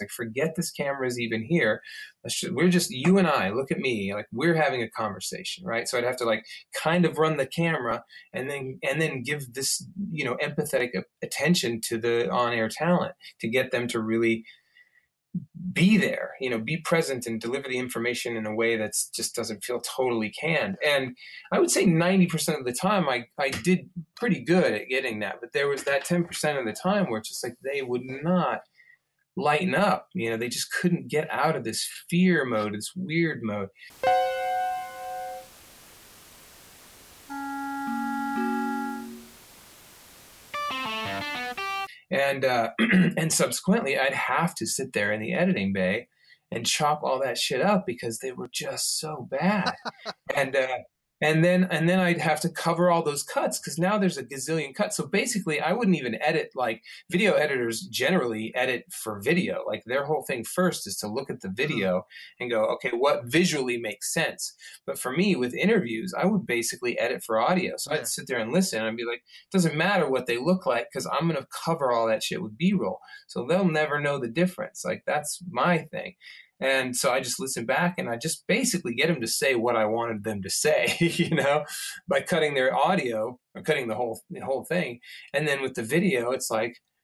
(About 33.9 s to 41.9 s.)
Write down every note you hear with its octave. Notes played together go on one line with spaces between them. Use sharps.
C5 F#5
C#4 A5
A#3
A#3 F#4
D5
C4
A3
G2
D4
B3
G4